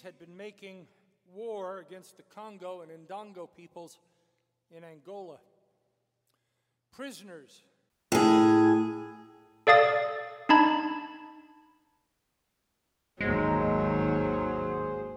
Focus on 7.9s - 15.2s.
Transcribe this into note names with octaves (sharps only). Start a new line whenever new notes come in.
A2 G#4
A4 D5 F5 D#6 A6
D4 D#4 A5 B5 G#6
G#1 D#2 F#3 G#3 G#4 C5